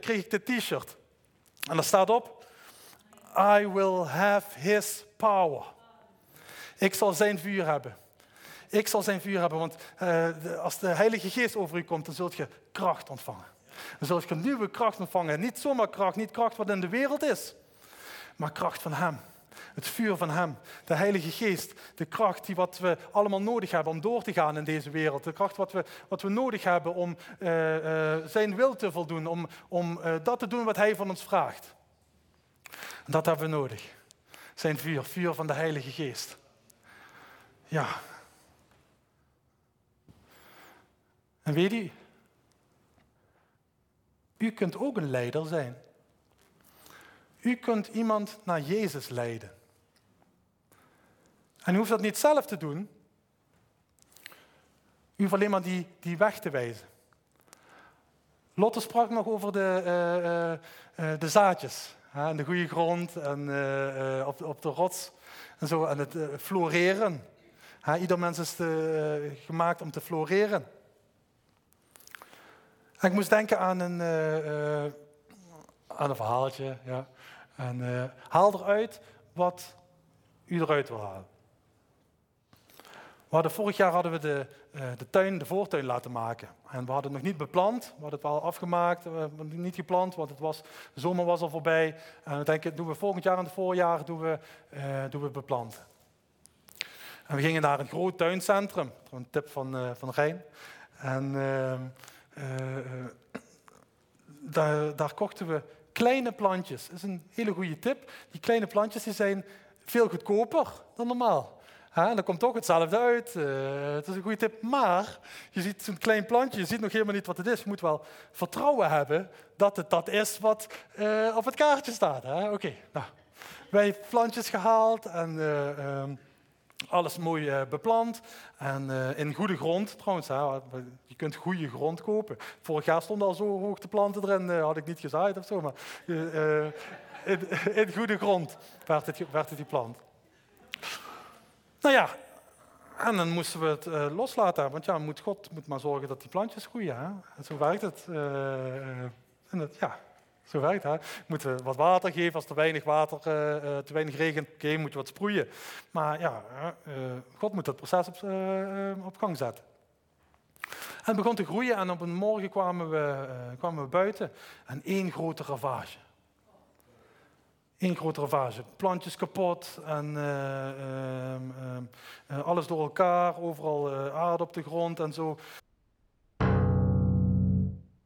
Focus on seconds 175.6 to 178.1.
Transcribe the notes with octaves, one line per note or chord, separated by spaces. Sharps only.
F#1 B1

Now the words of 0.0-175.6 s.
kreeg ik dit t-shirt. En daar staat op, I will have his power. Ik zal zijn vuur hebben. Ik zal zijn vuur hebben, want als de Heilige Geest over u komt, dan zult je kracht ontvangen. Dan zult je nieuwe kracht ontvangen. Niet zomaar kracht, niet kracht wat in de wereld is, maar kracht van Hem. Het vuur van Hem, de Heilige Geest, de kracht die wat we allemaal nodig hebben om door te gaan in deze wereld. De kracht wat we, wat we nodig hebben om uh, uh, Zijn wil te voldoen, om, om dat te doen wat Hij van ons vraagt. Dat hebben we nodig. Zijn vuur, vuur van de Heilige Geest. Ja. En weet u, u kunt ook een leider zijn. U kunt iemand naar Jezus leiden. En u hoeft dat niet zelf te doen. U hoeft alleen maar die, die weg te wijzen. Lotte sprak nog over de, uh, uh, de zaadjes. En de goede grond en op, op, de rots en zo. En het floreren. ieder mens is gemaakt om te floreren. En ik moest denken aan een, aan een verhaaltje. Ja. En haal eruit wat u eruit wil halen. We vorig jaar hadden we de, de tuin, de voortuin laten maken. En we hadden het nog niet beplant, we hadden het wel afgemaakt, uh, niet geplant, want het was, de zomer was al voorbij. En we denken, doen we volgend jaar in het voorjaar doen we, uh, doen we beplanten. En we gingen naar een groot tuincentrum, een tip van, van Rijn. En daar, daar kochten we kleine plantjes. Dat is een hele goede tip. Die kleine plantjes die zijn veel goedkoper dan normaal. En dan komt toch hetzelfde uit. Uh, het is een goede tip. Maar je ziet zo'n klein plantje, je ziet nog helemaal niet wat het is. Je moet wel vertrouwen hebben dat het dat is wat uh, op het kaartje staat. Oké, okay, nou. Wij plantjes gehaald en uh, alles mooi beplant. En in goede grond trouwens. Hè, je kunt goede grond kopen. Vorig jaar stonden al zo hoog de planten erin, had ik niet gezaaid of zo. Maar in, in, goede grond werd het, werd het geplant. Nou ja, en dan moesten we het uh, loslaten, want ja, moet God moet maar zorgen dat die plantjes groeien. Hè? En zo werkt het. Uh, en ja, zo werkt het. Moeten we wat water geven als er weinig water, te weinig regent, oké, moet je wat sproeien. Maar ja, God moet dat proces op, op gang zetten. En het begon te groeien en op een morgen kwamen we, kwamen we buiten en één grote ravage. Eén grote ravage. Plantjes kapot en uh, uh, uh, alles door elkaar, overal aarde op de grond en zo.